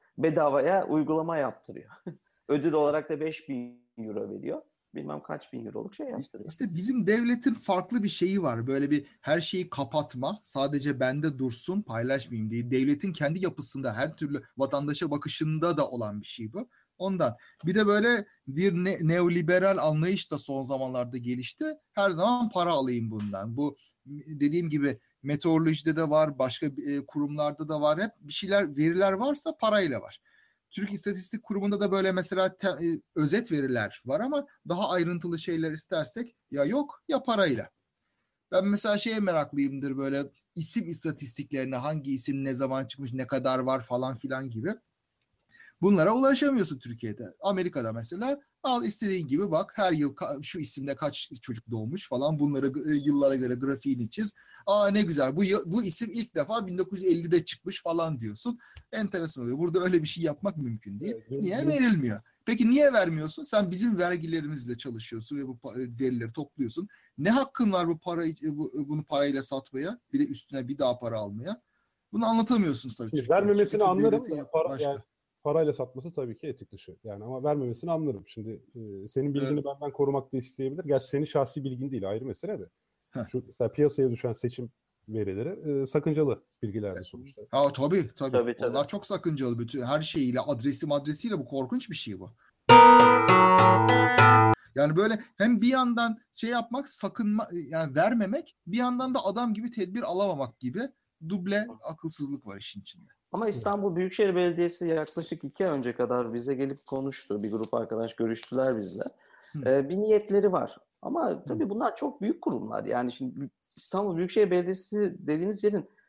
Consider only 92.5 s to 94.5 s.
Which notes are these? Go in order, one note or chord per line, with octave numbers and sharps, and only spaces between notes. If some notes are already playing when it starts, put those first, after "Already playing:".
B3 A#4
A2
F#3
A2
B3
A2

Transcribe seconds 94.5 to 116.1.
Yani böyle hem bir yandan şey yapmak sakınma yani vermemek bir yandan da adam gibi tedbir alamamak gibi duble akılsızlık var işin içinde. Ama İstanbul Büyükşehir Belediyesi yaklaşık iki ay önce kadar bize gelip konuştu. Bir grup arkadaş görüştüler bizle. Ee, bir niyetleri var. Ama tabii bunlar çok büyük kurumlar. Yani şimdi İstanbul Büyükşehir Belediyesi dediğiniz yerin